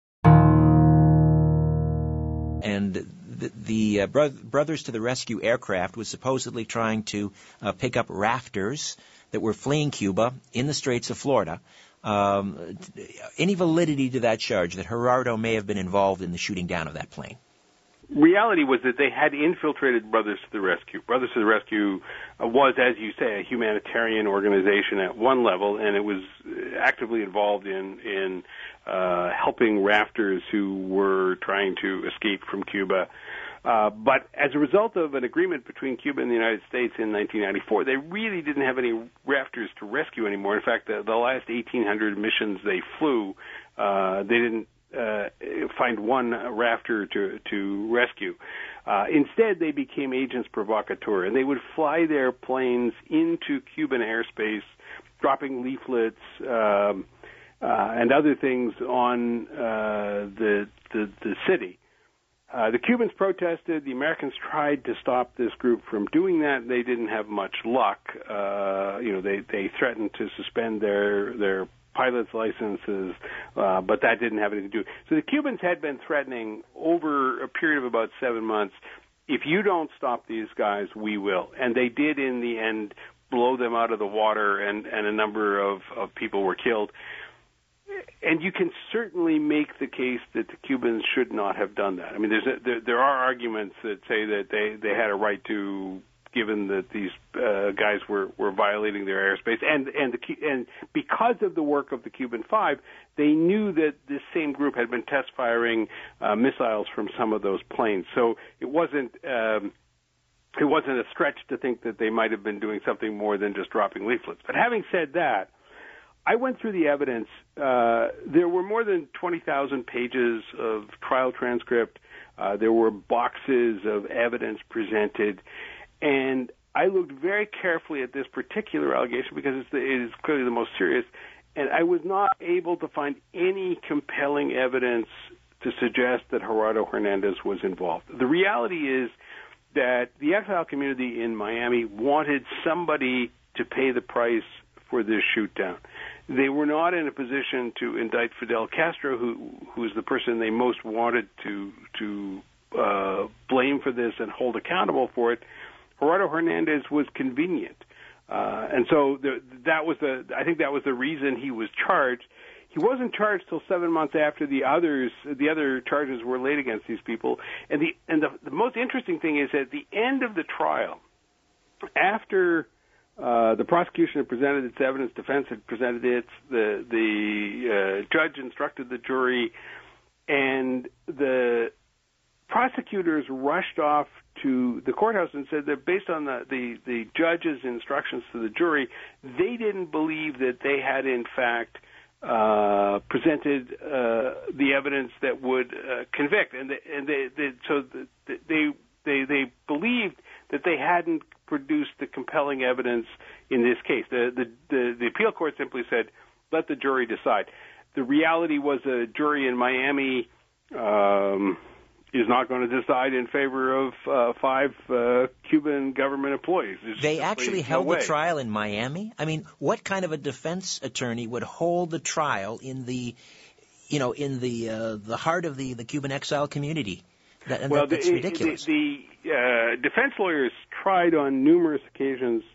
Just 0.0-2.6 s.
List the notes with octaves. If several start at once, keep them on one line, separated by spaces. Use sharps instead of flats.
D#2 A#2 D#3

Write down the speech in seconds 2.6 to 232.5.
and the, the Bro- Brothers to the Rescue aircraft was supposedly trying to uh, pick up rafters that were fleeing Cuba in the Straits of Florida um, any validity to that charge that Gerardo may have been involved in the shooting down of that plane? Reality was that they had infiltrated Brothers to the Rescue. Brothers to the Rescue uh, was, as you say, a humanitarian organization at one level, and it was actively involved in in uh, helping rafters who were trying to escape from Cuba uh, but as a result of an agreement between Cuba and the United States in 1994, they really didn't have any rafters to rescue anymore. In fact, the, the last 1,800 missions they flew, uh, they didn't uh, find one rafter to to rescue. Uh, instead, they became agents provocateur, and they would fly their planes into Cuban airspace, dropping leaflets um, uh, and other things on uh, the, the the city. Uh, the Cubans protested. The Americans tried to stop this group from doing that. They didn't have much luck. Uh, you know, they they threatened to suspend their their pilots' licenses, uh, but that didn't have anything to do. So the Cubans had been threatening over a period of about seven months. If you don't stop these guys, we will. And they did in the end blow them out of the water, and and a number of of people were killed and you can certainly make the case that the Cubans should not have done that. I mean, there's a, there, there are arguments that say that they they had a right to, given that these uh, guys were were violating their airspace, and and the and because of the work of the Cuban Five, they knew that this same group had been test firing uh, missiles from some of those planes. So it wasn't. Um, it wasn't a stretch to think that they might have been doing something more than just dropping leaflets. But having said that, I went through the evidence. Uh, there were more than 20,000 pages of trial transcript. Uh, there were boxes of evidence presented. And I looked very carefully at this particular allegation because it's the, it is clearly the most serious. And I was not able to find any compelling evidence to suggest that Gerardo Hernandez was involved. The reality is that the exile community in Miami wanted somebody to pay the price for this shoot down. They were not in a position to indict Fidel Castro, who who is the person they most wanted to to uh, blame for this and hold accountable for it. Gerardo Hernandez was convenient, uh, and so the, that was the I think that was the reason he was charged. He wasn't charged till seven months after the others, the other charges were laid against these people. And the and the, the most interesting thing is at the end of the trial, after uh, the prosecution had presented its evidence, defense had presented its, the, the uh, judge instructed the jury, and the prosecutors rushed off to the courthouse and said that based on the, the, the judge's instructions to the jury, they didn't believe that they had in fact uh, presented uh, the evidence that would uh, convict, and they, and they, they so the, they they they believed that they hadn't produced the compelling evidence in this case. The, the, the, the appeal court simply said, let the jury decide. The reality was a jury in Miami um, is not going to decide in favor of uh, five uh, Cuban government employees. There's They actually held way. the trial in Miami. I mean, what kind of a defense attorney would hold the trial in the, you know, in the uh, the heart of the the Cuban exile community? That, Well, that, that's the, ridiculous. The, the uh, defense lawyers tried on numerous occasions